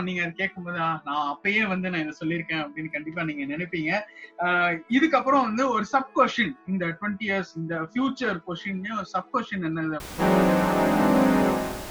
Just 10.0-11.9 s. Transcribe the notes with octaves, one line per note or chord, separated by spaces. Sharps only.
E3 F#3 G#3 C4 D4 D#4